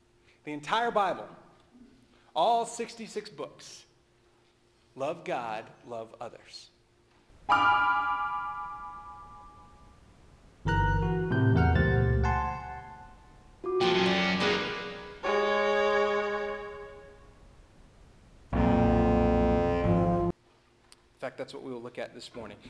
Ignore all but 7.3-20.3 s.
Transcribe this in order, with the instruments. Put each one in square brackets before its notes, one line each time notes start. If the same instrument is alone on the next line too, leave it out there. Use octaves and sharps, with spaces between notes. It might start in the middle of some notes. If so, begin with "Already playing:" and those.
[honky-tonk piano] G#5 B5 D6 F6
[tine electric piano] G1 E3 A#4 A#5 F#6
F#4
A2 C3 E3 G6
E2 A#4 F#5 F6
C#2 A#2 A3 G4 C5 A6
F#5 G#5 A5 C6
[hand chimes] F4 F#4 D6
[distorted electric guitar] A#2 F3 [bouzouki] A3 B4 [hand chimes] G5
[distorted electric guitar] F#2 C#4
[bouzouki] D4
[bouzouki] G#3 B3 B4 [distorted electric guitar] A#3 D#4 [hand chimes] B5 D6 F#6
[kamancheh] G#3 C#5
[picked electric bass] B1 A#2 [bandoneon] F2
[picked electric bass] G#1 [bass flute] F3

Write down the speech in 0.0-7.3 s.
The entire Bible, all 66 books, love God, love others.